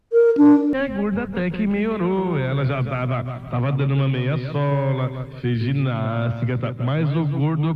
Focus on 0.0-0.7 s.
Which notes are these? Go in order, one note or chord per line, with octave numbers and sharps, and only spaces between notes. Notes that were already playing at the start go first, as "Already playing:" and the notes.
A#4
D4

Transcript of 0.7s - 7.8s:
a gorda até que melhorou. Ela já tava, tava dando uma meia sola, fez ginástica, tá, mas o gordo